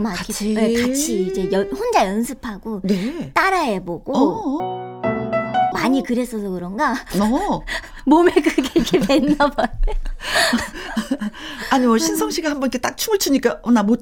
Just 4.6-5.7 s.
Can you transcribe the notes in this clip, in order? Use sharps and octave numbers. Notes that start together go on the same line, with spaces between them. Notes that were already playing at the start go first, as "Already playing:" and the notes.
Already playing: B2 F#3 B3 F#5
C2 B2 A3 E5
E5
F#5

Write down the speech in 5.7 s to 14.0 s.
많이 그랬어서 그런가 어. 몸에 그게 이렇게 뱄나 봐요. 아니, 뭐, 신성 씨가 한번 이렇게 딱 춤을 추니까, 어, 나못